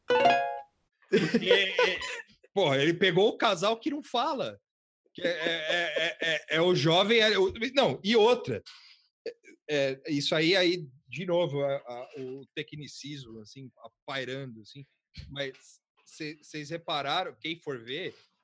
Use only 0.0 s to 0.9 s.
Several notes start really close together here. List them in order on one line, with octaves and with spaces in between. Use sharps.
B4 A5 C#5 F5 G#5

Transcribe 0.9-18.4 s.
Porque, porra, ele pegou o casal que não fala. Que é, é, é, é, o jovem. não, e outra. isso aí, aí de novo, a, a, o tecnicismo, assim, pairando, assim. Mas vocês repararam, quem for ver,